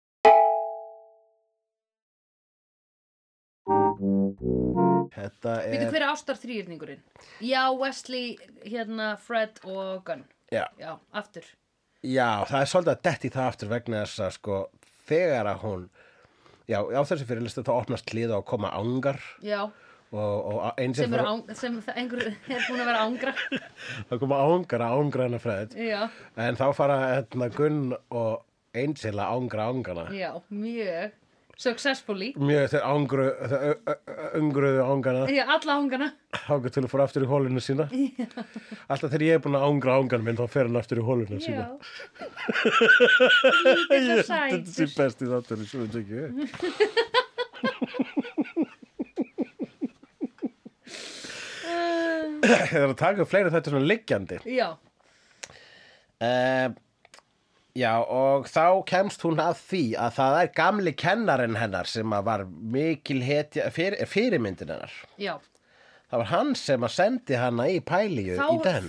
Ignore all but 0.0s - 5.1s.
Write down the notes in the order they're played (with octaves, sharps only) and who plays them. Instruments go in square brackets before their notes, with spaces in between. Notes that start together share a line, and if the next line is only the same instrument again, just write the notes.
[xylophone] A4 E5 G5 G#5
[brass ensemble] A1 G#2 D4 G4 A#5
G2
B1
C#3 F#3 A3 F4 A#4